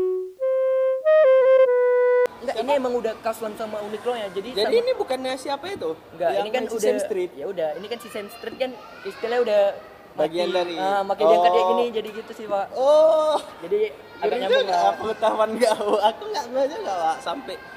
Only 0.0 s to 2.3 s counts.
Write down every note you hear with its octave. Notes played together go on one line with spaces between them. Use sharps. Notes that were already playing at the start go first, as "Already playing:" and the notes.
Already playing: F#4
C5
D#5
C5
B4
C5
C5
B4